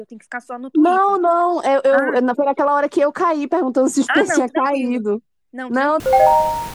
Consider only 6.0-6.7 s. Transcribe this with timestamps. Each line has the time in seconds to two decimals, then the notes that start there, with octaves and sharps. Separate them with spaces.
6.06 C5
6.13 G5
6.20 D#5
6.27 A#5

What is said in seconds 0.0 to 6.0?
Eu tenho que ficar só no Twitter. Não, não. Eu, eu, Ah, foi naquela hora que eu caí perguntando se o ah, Space não, tinha tranquilo. caído. Não, Não, tranquilo.